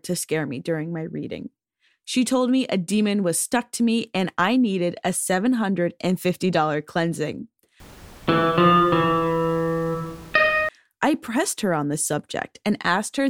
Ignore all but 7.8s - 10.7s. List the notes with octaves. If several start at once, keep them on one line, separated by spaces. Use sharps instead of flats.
E3
F3
E3
D#5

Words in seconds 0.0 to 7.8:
to scare me during my reading. She told me a demon was stuck to me and I needed a $750 cleansing.